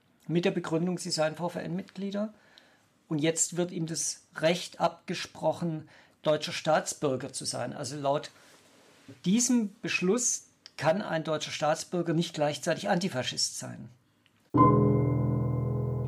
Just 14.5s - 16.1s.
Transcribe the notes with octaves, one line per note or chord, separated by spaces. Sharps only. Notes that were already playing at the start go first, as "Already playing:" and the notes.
E1 D3 G#3 B4 C6